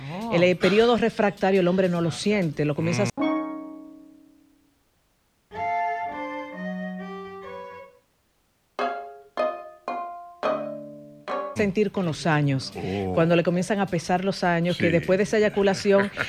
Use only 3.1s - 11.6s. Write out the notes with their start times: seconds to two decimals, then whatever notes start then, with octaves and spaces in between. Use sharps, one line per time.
3.18 C#4 D#4 C#6
5.51 A4 F5
6.09 D4 C5
6.54 F#3 D#5
7.00 G4
7.42 B4 C#5
8.79 G#4 C#5 F5
9.37 F4 D#5
9.88 F4
10.43 D3 A3 D#5
11.28 G3 C#4 C#5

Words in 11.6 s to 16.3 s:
sentir con los años. Oh. Cuando le comienzan a pesar los años, que después de esa eyaculación